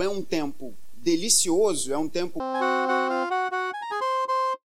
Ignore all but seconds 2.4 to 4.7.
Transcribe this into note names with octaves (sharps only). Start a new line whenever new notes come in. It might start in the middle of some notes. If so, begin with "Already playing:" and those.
Already playing: C4
G#5
F#4 F#5
F#4 F#5
F4 F5
F#4 F#5
F#4 F#5
G#5
A#5
G#4 G#5
C5 C6
C5 C6